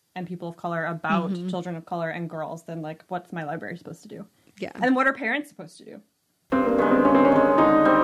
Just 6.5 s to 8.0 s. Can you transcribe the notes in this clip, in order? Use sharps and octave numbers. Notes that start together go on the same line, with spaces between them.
G2 C4
A#3
D#3 G#3 B3
C4
G2 C#4
C4
C#4
D#3 G#3
D3 D#4
G3 C4